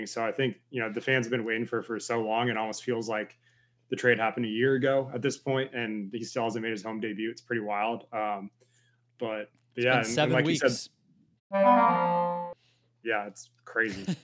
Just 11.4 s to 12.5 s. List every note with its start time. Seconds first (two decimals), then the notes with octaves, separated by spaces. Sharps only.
11.53 G3
11.64 B3
11.76 A#3
11.87 F3